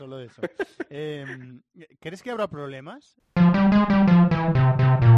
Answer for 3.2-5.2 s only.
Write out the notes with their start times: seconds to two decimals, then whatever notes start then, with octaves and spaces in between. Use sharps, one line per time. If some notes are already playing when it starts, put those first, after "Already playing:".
3.37 F3
3.54 G3
3.72 G#3
3.90 G3
4.07 F3
4.31 E3
4.55 C3
4.79 C3
5.02 A#2